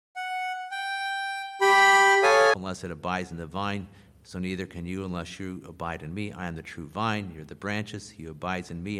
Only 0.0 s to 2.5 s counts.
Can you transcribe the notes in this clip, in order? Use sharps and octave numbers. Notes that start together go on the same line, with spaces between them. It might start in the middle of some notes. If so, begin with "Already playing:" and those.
F#5
G5
G4 G5 B5
A4 C#5 F5 G#5 D#6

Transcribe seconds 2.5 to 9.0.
unless it abides in the vine. So neither can you unless you abide in me. I am the true vine, you're the branches. He abides in me,